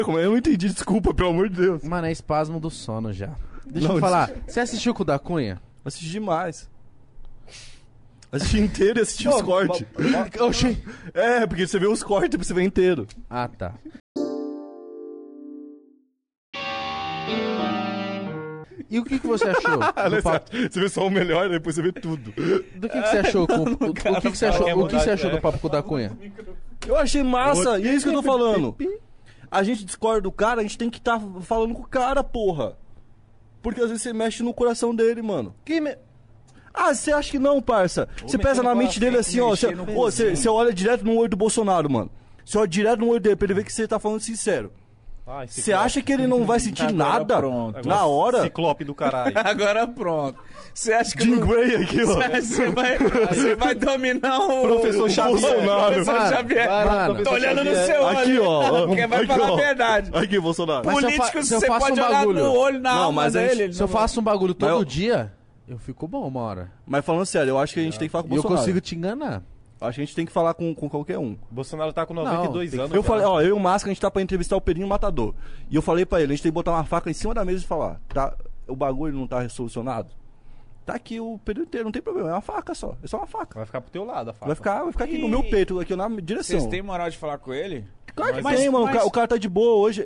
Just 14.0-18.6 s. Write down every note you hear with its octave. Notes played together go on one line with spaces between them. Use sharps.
C4 D4 F4 G4 A4
G4 C#5
G3 A3 B3
A2 D#4 F#5
D#3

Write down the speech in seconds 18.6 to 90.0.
E o que, que você achou? do, Você vê só o melhor, depois você vê tudo. do que, que você achou? Com, o, o que, que você achou, o que você achou do papo com o da Cunha? Eu achei massa, e é isso que eu tô falando. A gente discorda do cara, a gente tem que estar falando com o cara, porra. Porque às vezes você mexe no coração dele, mano. Que me... Ah, você acha que não, parça? Você pesa na mente dele assim, ó. Você ô, você olha direto no olho do Bolsonaro, mano. Você olha direto no olho dele pra ele ver que você tá falando sincero. Você acha que ele não vai sentir Agora nada pronto. na hora? Ciclope do caralho. Agora pronto. Você acha que Jim não- Gray aqui, ó. Você vai, vai dominar o Professor Xavier. Bolsonaro. Professor Mano, Xavier. mano. Tô olhando no seu olho. Aqui, ó. Porque vai Aqui, falar a ó. verdade. Aqui, Bolsonaro. Mas se eu fa- Político, se eu você pode um olhar bagulho- no olho, na Não, alma mas a gente- dele. ele Se eu faço um bagulho todo eu- dia, eu fico bom uma hora. Mas falando sério, eu acho que a gente tem que falar com o E eu Bolsonaro. consigo te enganar. Acho que a gente tem que falar com, com qualquer um. Bolsonaro tá com 92 tem que- anos. Eu cara. falei, ó, eu e o Máscara, a gente tá pra entrevistar o Pedrinho Matador. E eu falei pra ele, a gente tem que botar uma faca em cima da mesa e falar, tá, o bagulho não tá solucionado? Tá aqui o período inteiro, não tem problema, é uma faca só, é só uma faca. Vai ficar pro teu lado a faca. Vai ficar, vai ficar aqui no meu peito, aqui na direção. Vocês têm moral de falar com ele? Claro que Mas- tem, mano. O, mas- ca- o cara tá de boa hoje.